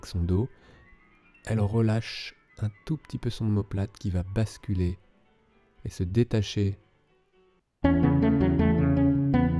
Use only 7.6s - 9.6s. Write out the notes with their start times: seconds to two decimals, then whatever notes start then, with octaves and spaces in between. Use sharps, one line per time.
7.84 E2 C#4
8.03 C#3 B3
8.22 C#3 A3
8.40 E2 F#3
8.59 E2 A3
8.78 C#3
8.96 C#3 C#4
9.15 C#3
9.33 E2 B3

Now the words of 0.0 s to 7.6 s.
son dos, elle relâche un tout petit peu son omoplate qui va basculer et se détacher